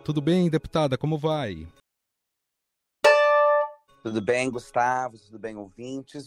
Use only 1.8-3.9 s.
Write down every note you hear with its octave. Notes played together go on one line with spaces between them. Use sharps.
D5 A5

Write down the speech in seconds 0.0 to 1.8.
Tudo bem, deputada? Como vai?